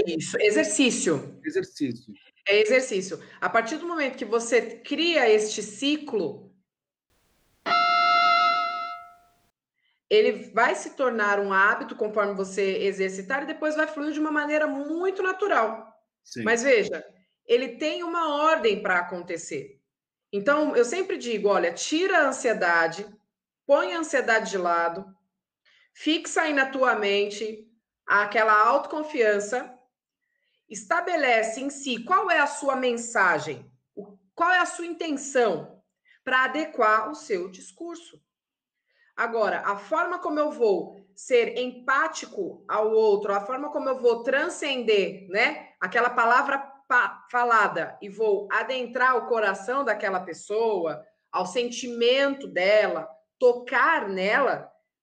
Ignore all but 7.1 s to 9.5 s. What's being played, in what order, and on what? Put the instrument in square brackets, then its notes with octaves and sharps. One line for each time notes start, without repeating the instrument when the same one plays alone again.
[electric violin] F5 E6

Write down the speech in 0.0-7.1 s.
Isso, exercício. Exercício. É exercício. A partir do momento que você cria este ciclo,